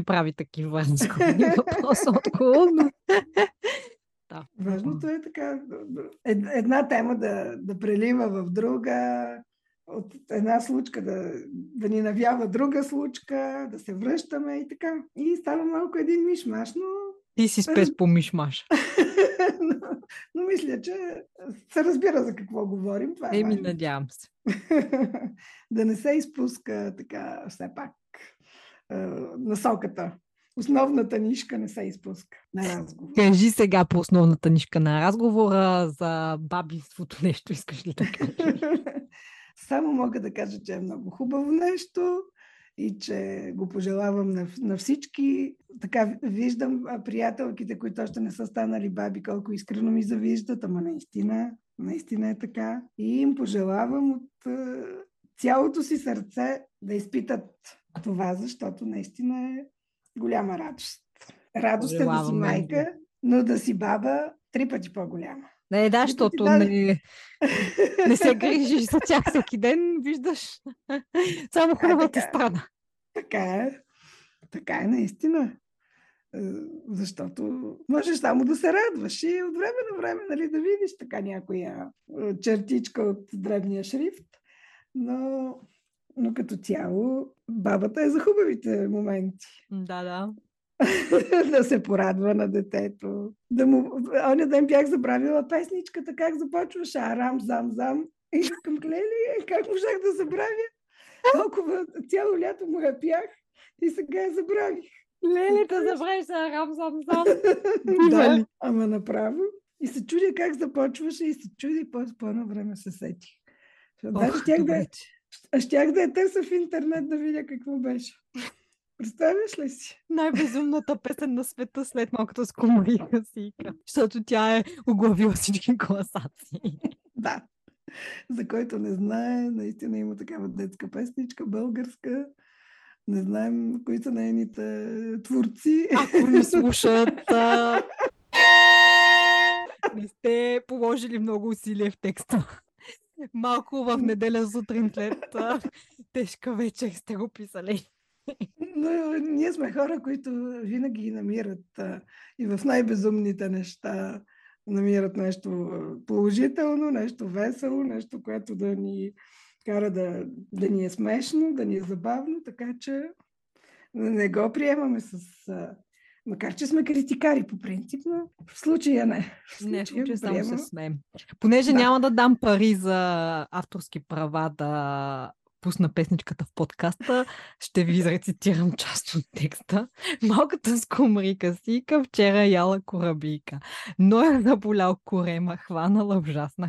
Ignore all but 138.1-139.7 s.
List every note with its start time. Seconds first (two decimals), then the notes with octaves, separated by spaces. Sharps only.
138.33 F4 A#5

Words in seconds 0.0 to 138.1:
прави такива разговори. Въпрос отговор, да. Важното е така, ед- една тема да, да прелива в друга, от една случка да, да ни навява друга случка, да се връщаме и така. И става малко един мишмаш, но, Ти си спес по мишмаш. Но, но мисля, че се разбира за какво говорим. Това е Еми, важно. надявам се. да не се изпуска така все пак е, насоката. Основната нишка не се изпуска на разговор. Кажи сега по основната нишка на разговора за бабинството нещо искаш ли да кажеш? Само мога да кажа, че е много хубаво нещо и че го пожелавам на, на всички. Така виждам приятелките, които още не са станали баби, колко искрено ми завиждат, ама наистина, наистина е така. И им пожелавам от цялото си сърце да изпитат това, защото наистина е голяма радост. Радост е да си майка, но да си баба три пъти по-голяма. Не, да, защото не, не се грижиш за тях всеки ден, виждаш само хубавата е. страна. Така е. Така е наистина. Е, Защото можеш само да се радваш и от време на време нали, да видиш така някоя е, чертичка от древния шрифт, но, но като цяло бабата е за хубавите моменти. Да, да. да се порадва на детето. Да му... Оня ден бях забравила песничката, как започваше Арам, зам, зам. И към Клели, как можах да забравя? Толкова цяло лято му я пях и сега я забравих. Леле, да забравиш за рам зам зам. да, ама направо. И се чудя как започваше и се чуди и по по време се сетих. Даже Ох, щях да, а щях да я търся в интернет да видя какво беше. Представяш ли си? Най-безумната песен на света след малкото скумрика си. Защото тя е оглавила всички класации. Да. За който не знае, наистина има такава детска песничка, българска. Не знаем кои са нейните творци. Ако не слушат, а,